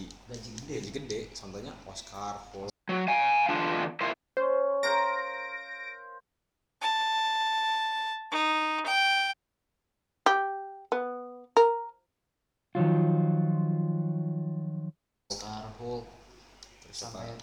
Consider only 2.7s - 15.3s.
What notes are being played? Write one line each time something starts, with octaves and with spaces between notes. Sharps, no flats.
F#3
F5 G#5
E2 D3 D4 F4 F#5 A5
E4 F4 A#4 C5
C#4 C5
A#4 C5 F5 A#6 D7
A5
D#4
G5
G4
B3
A#4
D#3 F3 F#3 F4